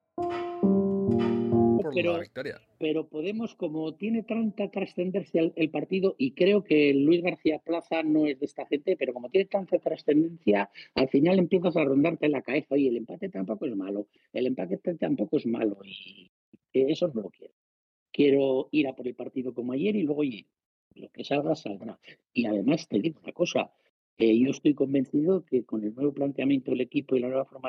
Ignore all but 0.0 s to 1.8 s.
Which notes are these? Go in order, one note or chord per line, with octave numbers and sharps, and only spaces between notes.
F4
G3
A#2
A#2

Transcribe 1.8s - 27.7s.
ir por pero- la victoria. pero podemos, como tiene tanta trascendencia el, el partido, y creo que Luis García Plaza no es de esta gente, pero como tiene tanta trascendencia, al final empiezas a rondarte la cabeza, oye, el empate tampoco es malo, el empate tampoco es malo, y eso no lo quiero. Quiero ir a por el partido como ayer y luego, oye, lo que salga, saldrá. Y además te digo una cosa, eh, yo estoy convencido que con el nuevo planteamiento del equipo y la nueva forma